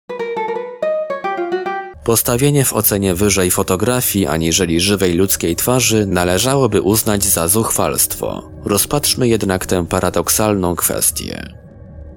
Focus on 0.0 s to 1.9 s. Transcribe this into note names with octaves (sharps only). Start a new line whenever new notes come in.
B4
A#4
A4
A#4
B4
D#5
C#5
G4
F4
F#4
G4